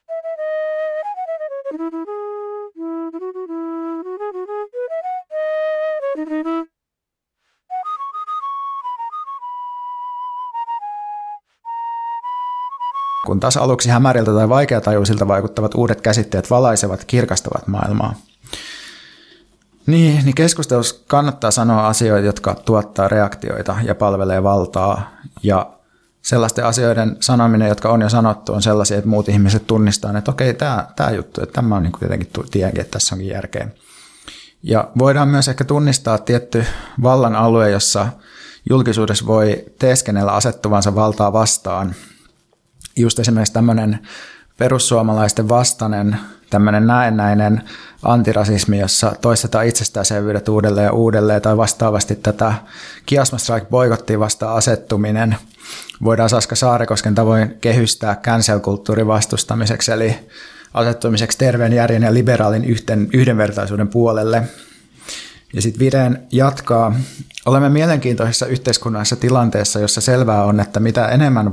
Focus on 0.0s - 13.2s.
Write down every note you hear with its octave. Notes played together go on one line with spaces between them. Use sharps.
E5
E5
D#5
G#5
F#5
E5
D#5
C#5
C#5
D#4
E4
E4
G#4
E4
E4
F#4
F#4
E4
F#4
G#4
F#4
G#4
B4
E5
F#5
D#5
C#5
D#4
E4
D#4
E4
F#5
D#6
C#6
D#6
D#6
C#6
B5
A#5
D#6
C#6
B5
A#5
A#5
G#5
A#5
B5
C#6
B5
C#6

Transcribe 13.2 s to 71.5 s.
kun taas aluksi hämäriltä tai vaikeatajuisilta vaikuttavat uudet käsitteet valaisevat kirkastavat maailmaa. Niin, niin keskustelussa kannattaa sanoa asioita, jotka tuottaa reaktioita ja palvelee valtaa. Ja sellaisten asioiden sanominen, jotka on jo sanottu, on sellaisia, että muut ihmiset tunnistaa, että okei, tämä, tämä juttu, että tämä on niin tietenkin tienkin, että tässä onkin järkeä. Ja voidaan myös ehkä tunnistaa tietty vallan alue, jossa julkisuudessa voi teeskennellä asettuvansa valtaa vastaan. Just esimerkiksi tämmöinen perussuomalaisten vastainen tämmöinen näennäinen antirasismi, jossa toistetaan itsestäänselvyydet uudelleen ja uudelleen, tai vastaavasti tätä Kiasma Strike boikottiin vasta asettuminen voidaan Saska Saarekosken tavoin kehystää cancel-kulttuurin vastustamiseksi, eli asettumiseksi terveen järjen ja liberaalin yhten, yhdenvertaisuuden puolelle. Ja sitten Vireen jatkaa, olemme mielenkiintoisessa yhteiskunnallisessa tilanteessa, jossa selvää on, että mitä enemmän